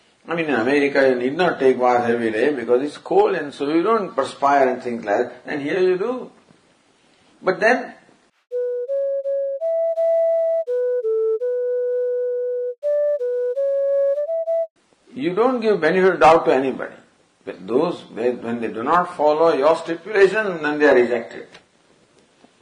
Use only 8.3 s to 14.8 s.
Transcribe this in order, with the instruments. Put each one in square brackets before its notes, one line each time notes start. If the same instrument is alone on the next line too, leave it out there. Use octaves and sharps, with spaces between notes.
[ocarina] B4
C#5
C#5
E5
E5
B4
A4
B4
D5
B4
C#5
D5
E5
E5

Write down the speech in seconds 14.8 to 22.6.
you don't give benefit of doubt to anybody. When those, when they do not follow your stipulation, then they are rejected.